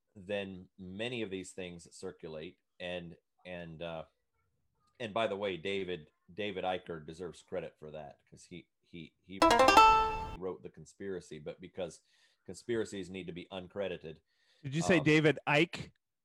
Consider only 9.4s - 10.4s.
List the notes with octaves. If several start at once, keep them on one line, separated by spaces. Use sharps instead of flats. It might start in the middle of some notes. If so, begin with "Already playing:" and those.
E4
A#3
C4
G4
A4